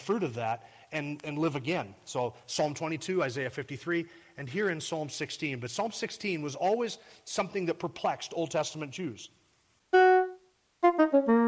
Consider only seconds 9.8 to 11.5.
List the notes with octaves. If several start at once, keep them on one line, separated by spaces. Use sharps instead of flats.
F#4
F4
D#4
C#4
A#3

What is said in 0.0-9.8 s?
fruit of that and, and live again. So Psalm 22, Isaiah 53, and here in Psalm 16. But Psalm 16 was always something that perplexed Old Testament Jews.